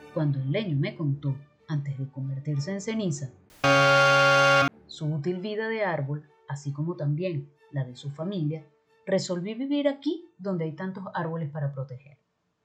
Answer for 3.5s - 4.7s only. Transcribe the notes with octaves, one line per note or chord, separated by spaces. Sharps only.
C#3 C#5 F5 G5 D#6